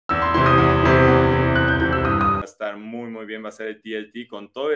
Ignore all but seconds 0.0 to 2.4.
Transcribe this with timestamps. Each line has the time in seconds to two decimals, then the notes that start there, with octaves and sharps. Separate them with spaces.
0.09 E2 E6
0.22 C6
0.34 C3 E3 C6
0.46 D#6
0.58 E2
0.83 C3 E3
1.08 E2
1.32 C3 E3
1.55 E2 F#6
1.68 G6
1.80 C3 E3 G6
1.93 E6
2.05 G2 D#6
2.21 D#6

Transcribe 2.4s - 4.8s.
a estar muy, muy bien, va a ser el TLT con toda